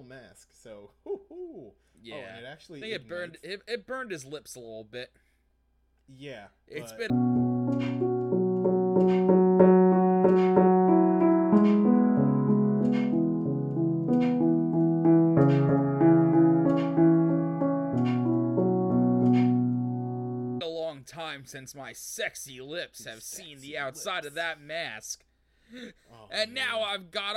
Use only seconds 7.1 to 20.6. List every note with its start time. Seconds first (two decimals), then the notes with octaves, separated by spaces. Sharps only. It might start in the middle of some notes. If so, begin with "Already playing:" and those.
Already playing: B2 C#4
7.35 B2
7.67 C#4
8.01 F#4
8.32 F#3
8.65 F#3
8.96 F#3
9.29 F#3
9.60 F#3
9.92 F#4
10.24 F#3
10.56 F#3
10.88 E4
11.21 E4
11.52 G#3
11.85 B3
12.17 C#3
12.48 G#3
12.80 B3
13.12 E3
13.45 C#3
13.76 E3
14.08 B3
14.40 E3
14.73 E3
15.05 E3
15.37 C#3
15.69 C#3
16.01 E3
16.33 E3
16.65 C#4
16.97 E3
17.29 C#4
17.61 C#4
17.93 B2
18.25 E4
18.57 F#3
18.90 B2
19.21 B2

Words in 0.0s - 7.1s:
mask. So, hoo-hoo. Yeah. Oh, and it actually I think it burned it, it burned his lips a little bit. Yeah, It's been